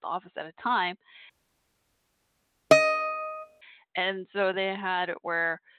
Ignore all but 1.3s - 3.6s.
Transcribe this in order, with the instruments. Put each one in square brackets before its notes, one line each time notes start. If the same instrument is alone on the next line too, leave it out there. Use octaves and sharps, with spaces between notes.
[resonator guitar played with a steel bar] D#5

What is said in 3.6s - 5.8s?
and so they had where